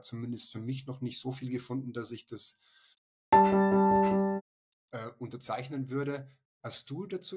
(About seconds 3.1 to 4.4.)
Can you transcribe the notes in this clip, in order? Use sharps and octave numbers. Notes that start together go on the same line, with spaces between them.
G3 A5
G3
G3
G3
G3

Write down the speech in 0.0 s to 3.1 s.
zumindest für mich noch nicht so viel gefunden, dass ich das